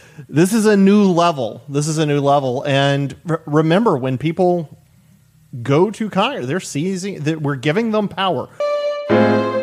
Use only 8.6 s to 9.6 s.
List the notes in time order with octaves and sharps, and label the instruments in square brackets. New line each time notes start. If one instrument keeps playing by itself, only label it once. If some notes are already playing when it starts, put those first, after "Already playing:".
Already playing: [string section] D5
[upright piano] A2 G#3 C4 F4 G#4 [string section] C5